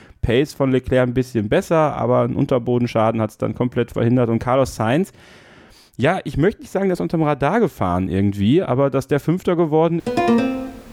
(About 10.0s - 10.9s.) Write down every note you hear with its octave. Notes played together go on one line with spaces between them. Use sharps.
B3
F4
A#3
C4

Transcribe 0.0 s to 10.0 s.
Pace von Leclerc ein bisschen besser, aber ein Unterbodenschaden hat es dann komplett verhindert. Und Carlos Sainz ja, ich möchte nicht sagen, dass unterm Radar gefahren irgendwie, aber dass der Fünfter geworden